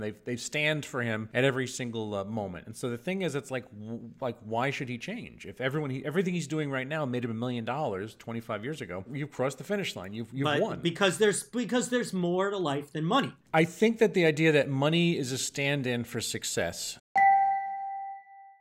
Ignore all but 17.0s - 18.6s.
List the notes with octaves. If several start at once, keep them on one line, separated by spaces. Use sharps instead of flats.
G5 B6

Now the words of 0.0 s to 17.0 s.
They've they've stand for him at every single uh, moment. And so the thing is, it's like w- like why should he change? If everyone he, everything he's doing right now made him a million dollars 25 years ago, you've crossed the finish line. You've you've But won. because there's because there's more to life than money. I think that the idea that money is a stand-in for success.